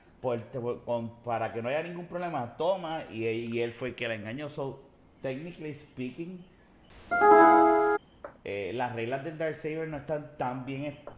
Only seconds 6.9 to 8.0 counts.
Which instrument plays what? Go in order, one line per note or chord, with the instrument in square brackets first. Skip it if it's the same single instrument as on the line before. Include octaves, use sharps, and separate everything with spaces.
[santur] F5
G#4
E4
F#5
F5